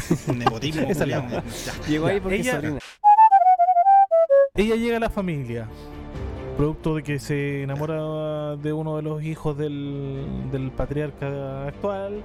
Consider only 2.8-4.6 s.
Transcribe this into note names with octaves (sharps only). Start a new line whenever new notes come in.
G#5
A5
G5
F5
F#5
F5
F#5
F5
G5
E5
C#5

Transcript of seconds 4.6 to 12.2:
ella llega a la familia, producto de que se enamora de uno de los hijos del, del patriarca actual